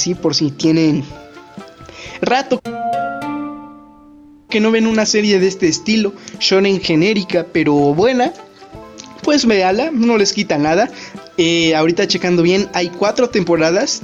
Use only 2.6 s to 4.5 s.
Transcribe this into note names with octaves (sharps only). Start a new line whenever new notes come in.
A#3
C#4
D4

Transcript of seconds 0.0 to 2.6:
sí, por si tienen rato